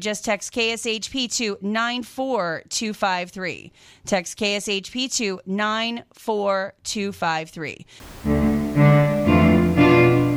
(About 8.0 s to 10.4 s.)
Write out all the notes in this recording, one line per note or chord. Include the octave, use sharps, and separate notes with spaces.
D2 D3 A3
D3 G#3 D4
F2 E3 A3 D4 F4
B2 B3 D4 F4